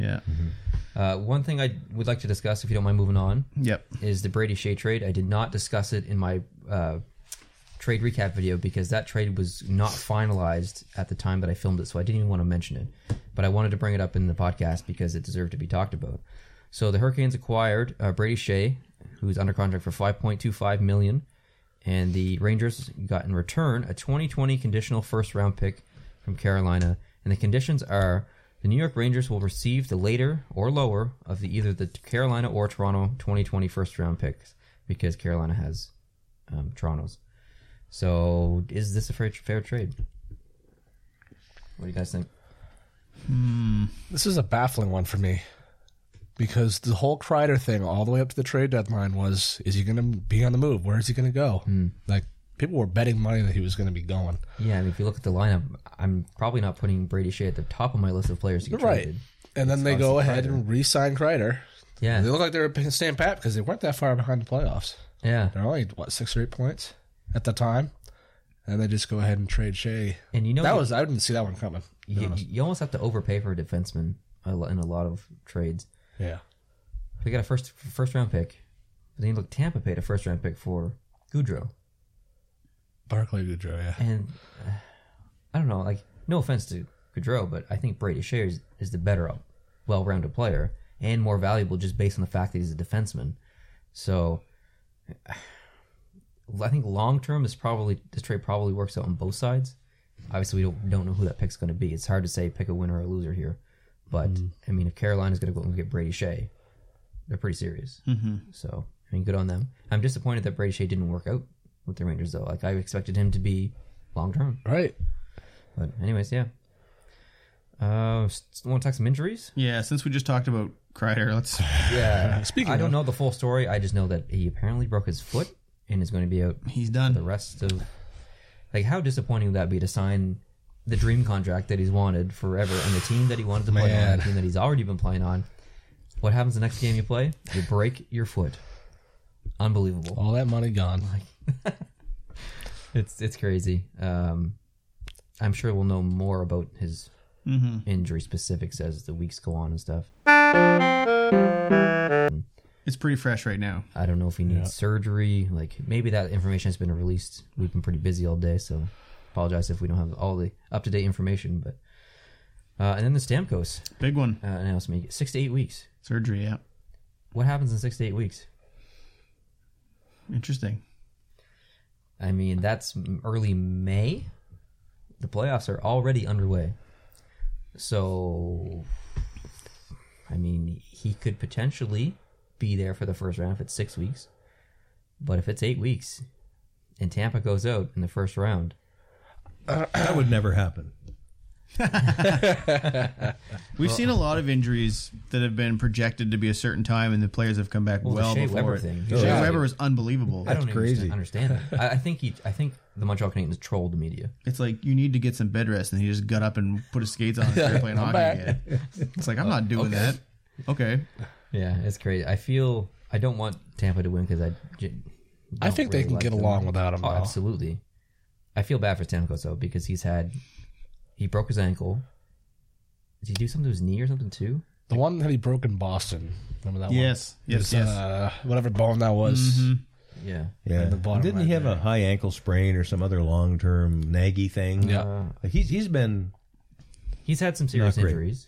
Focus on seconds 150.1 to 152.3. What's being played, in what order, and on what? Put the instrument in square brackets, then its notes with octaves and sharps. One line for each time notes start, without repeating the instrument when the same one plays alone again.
[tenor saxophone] D4
[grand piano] F3 [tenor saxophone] D4
[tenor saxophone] C4
A#3
[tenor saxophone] F3 [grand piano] G3
[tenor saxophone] E3 [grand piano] G3
[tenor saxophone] D3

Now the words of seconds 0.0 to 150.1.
yeah. Uh, one thing I would like to discuss, if you don't mind moving on, Yep. is the Brady Skjei trade. I did not discuss it in my uh, trade recap video because that trade was not finalized at the time that I filmed it, so I didn't even want to mention it. But I wanted to bring it up in the podcast because it deserved to be talked about. So the Hurricanes acquired uh, Brady Skjei, who's under contract for 5.25 million, and the Rangers got in return a 2020 conditional first round pick from Carolina. And the conditions are the New York Rangers will receive the later or lower of the either the Carolina or Toronto 2020 first round picks because Carolina has um, Toronto's. So is this a fair, fair trade? What do you guys think? Hmm. This is a baffling one for me because the whole Kreider thing, all the way up to the trade deadline, was is he going to be on the move? Where is he going to go? Hmm. Like people were betting money that he was going to be going. Yeah, I mean, if you look at the lineup, I'm probably not putting Brady Skjei at the top of my list of players to get Right. traded. And then they go obviously ahead Kreider. and re-sign Kreider. Yeah, They look like they were staying pat because they weren't that far behind the playoffs. yeah. They're only what six or eight points at the time, and they just go ahead and trade Skjei. And you know that you- was I didn't see that one coming. You, you almost have to overpay for a defenseman in a lot of trades. yeah, We got a first first round pick, but then you look Tampa paid a first round pick for Goodrow, Barclay Goodrow. Yeah, and uh, I don't know. Like, no offense to Goodrow, but I think Brady Skjei is, is the better, well rounded player and more valuable just based on the fact that he's a defenseman. So, I think long term, this probably this trade probably works out on both sides. Obviously, we don't, don't know who that pick's going to be. It's hard to say pick a winner or a loser here. But I mean, if Carolina's going to go and get Brady Skjei, they're pretty serious. Mm-hmm. So I mean, good on them. I'm disappointed that Brady Skjei didn't work out with the Rangers though. Like I expected him to be long term. right. But anyways, yeah. Uh, want to talk some injuries? Yeah. Since we just talked about Kreider, let's. Yeah. Speaking I don't of- know the full story. I just know that he apparently broke his foot and is going to be out He's done the rest of. Like, how disappointing would that be to sign the dream contract that he's wanted forever and the team that he wanted to play on, the team that he's already been playing on? What happens the next game you play? You break your foot. Unbelievable. All that money gone. It's it's crazy. Um, I'm sure we'll know more about his injury specifics as the weeks go on and stuff.